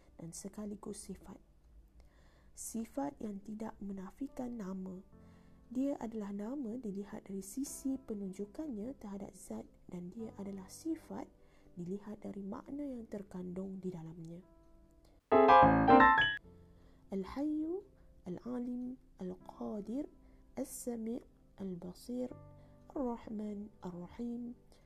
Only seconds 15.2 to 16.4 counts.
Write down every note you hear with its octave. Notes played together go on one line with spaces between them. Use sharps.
C4 G#4 A4 E5
C5 F5 G#5 B5 D6
A1
A#3 C4 D4 A#4 G5
A5 C6 E6 A6 A#6
G#6 F#7